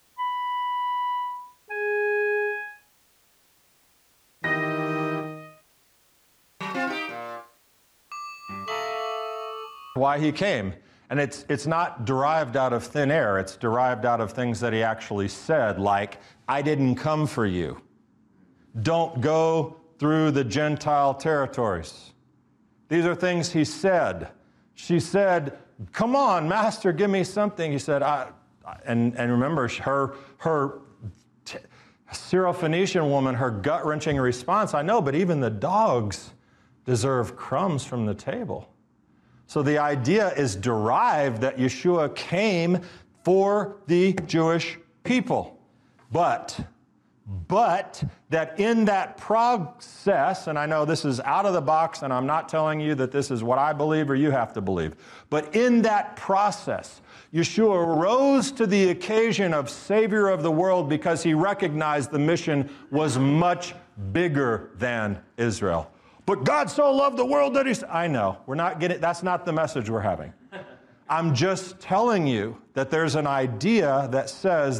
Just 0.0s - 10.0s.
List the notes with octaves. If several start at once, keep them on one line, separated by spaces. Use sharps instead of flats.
B5
G#4 G#5
D#3 E3 G4 D#5 A#6
F#3
C4 F4
D#4 G4
A#2
D6
G2
A4 E5 F5 A#5 C#6 D#6 F#7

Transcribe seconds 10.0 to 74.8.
why he came. And it's, it's not derived out of thin air, it's derived out of things that he actually said, like, I didn't come for you. Don't go through the Gentile territories. These are things he said. She said, Come on, Master, give me something. He said, I, and, and remember, her, her t- Syrophoenician woman, her gut wrenching response, I know, but even the dogs deserve crumbs from the table. So the idea is derived that Yeshua came for the Jewish people. But but that in that process, and I know this is out of the box, and I'm not telling you that this is what I believe or you have to believe, but in that process, Yeshua rose to the occasion of Savior of the world because he recognized the mission was much bigger than Israel. But God so loved the world that He's. I know, we're not getting, that's not the message we're having. I'm just telling you that there's an idea that says